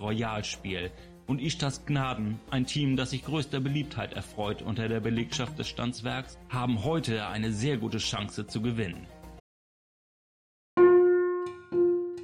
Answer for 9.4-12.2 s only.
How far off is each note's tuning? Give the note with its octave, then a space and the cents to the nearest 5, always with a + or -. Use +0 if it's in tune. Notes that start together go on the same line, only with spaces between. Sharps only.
F4 +35
F4 +10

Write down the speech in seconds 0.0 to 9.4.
Royal Spiel und Ishtas Gnaden, ein Team, das sich größter Beliebtheit erfreut unter der Belegschaft des Standswerks, haben heute eine sehr gute Chance zu gewinnen.